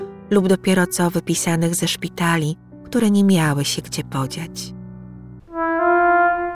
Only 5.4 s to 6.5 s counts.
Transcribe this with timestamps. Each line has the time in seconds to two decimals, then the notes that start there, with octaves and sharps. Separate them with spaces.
5.50 E4
5.79 F4